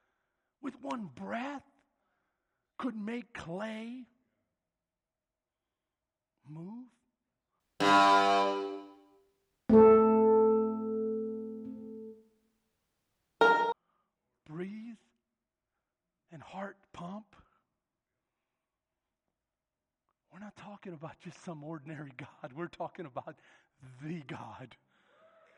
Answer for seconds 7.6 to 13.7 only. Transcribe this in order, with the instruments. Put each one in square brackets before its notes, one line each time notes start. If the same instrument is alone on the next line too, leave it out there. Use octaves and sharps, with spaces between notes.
[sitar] G2
[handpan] A3 A4 [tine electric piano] C4
[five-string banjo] A#4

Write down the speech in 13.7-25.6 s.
breathe, and heart pump. We're not talking about just some ordinary God. We're talking about the God.